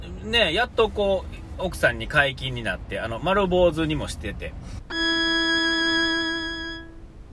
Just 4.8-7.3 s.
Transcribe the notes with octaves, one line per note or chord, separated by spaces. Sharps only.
E4 G#6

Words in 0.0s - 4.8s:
ね、やっとこう、奥さんに解禁になって、あの、丸坊主にもしてて。